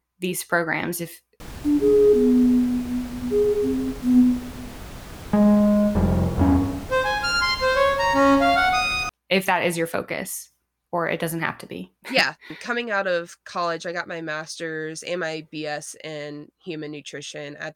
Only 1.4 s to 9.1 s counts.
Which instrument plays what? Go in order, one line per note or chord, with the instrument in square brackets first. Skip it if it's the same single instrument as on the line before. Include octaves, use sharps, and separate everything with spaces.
[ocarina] D4
G#4
B3
G#4
C4
B3
[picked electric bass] G#3
F1 F2 G3
E2 G2 C#4
[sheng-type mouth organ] C5
G#5
F6
C6
C5
C#5
A#5
C#4
F5
F#5
D#6